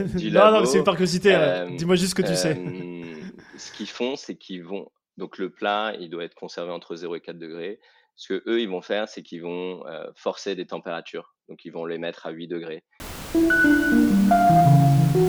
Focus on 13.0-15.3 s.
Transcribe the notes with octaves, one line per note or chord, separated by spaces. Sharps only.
E4
F#6
D4
A#3
G3
F5
E3
C#3
E3
F#4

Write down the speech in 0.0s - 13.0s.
du, labo. Non, non, c'est par curiosité. Euh, dis-moi juste ce que tu sais. ce qu'ils font, c'est qu'ils vont. Donc le plat, il doit être conservé entre 0 et 4 degrés. Ce que eux, ils vont faire, c'est qu'ils vont forcer des températures. Donc ils vont les mettre à 8 degrés.